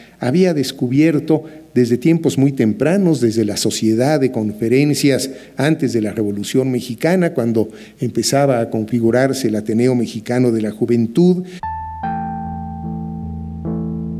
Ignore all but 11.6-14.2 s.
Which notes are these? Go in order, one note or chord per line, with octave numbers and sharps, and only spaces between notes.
E2 A5
E3 A3 G5
E2
E3 A3
E2
E3 A3